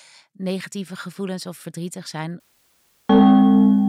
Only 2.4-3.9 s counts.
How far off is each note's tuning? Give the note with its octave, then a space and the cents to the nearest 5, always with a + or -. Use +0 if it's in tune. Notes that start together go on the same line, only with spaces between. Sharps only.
G#3 -35 C4 +0 G5 -20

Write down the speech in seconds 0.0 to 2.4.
negatieve gevoelens of verdrietig zijn...